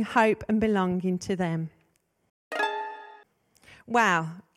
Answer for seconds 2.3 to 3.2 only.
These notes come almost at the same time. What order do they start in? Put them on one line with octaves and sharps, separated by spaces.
D#5 F5 G#4 A5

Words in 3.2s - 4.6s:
Well,